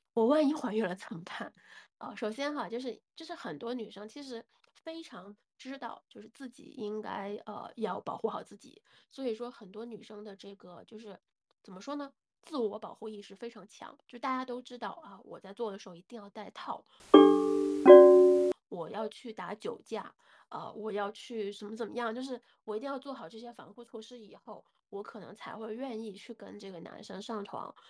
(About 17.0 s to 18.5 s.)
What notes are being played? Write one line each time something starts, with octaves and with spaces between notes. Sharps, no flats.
D4 G4 A4 D6
C#4 F#4 D5